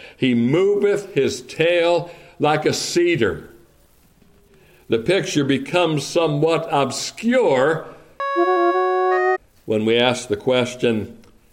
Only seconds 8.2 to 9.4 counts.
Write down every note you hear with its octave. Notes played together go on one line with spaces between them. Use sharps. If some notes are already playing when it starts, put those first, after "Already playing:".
Already playing: C#5
F4
F#4
F4
F#4
D#5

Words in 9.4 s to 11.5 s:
when we ask the question,